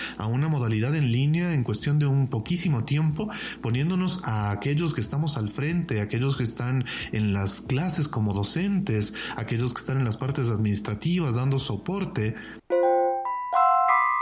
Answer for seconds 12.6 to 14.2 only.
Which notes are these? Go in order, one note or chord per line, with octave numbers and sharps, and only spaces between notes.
F4 C5
G5
B5
F5 F#5 C6 E6
B5 C6 D6 D#6 B6 C7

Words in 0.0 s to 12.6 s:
a una modalidad en línea en cuestión de un poquísimo tiempo, poniéndonos a aquellos que estamos al frente, aquellos que están en las clases como docentes, aquellos que están en las partes administrativas dando soporte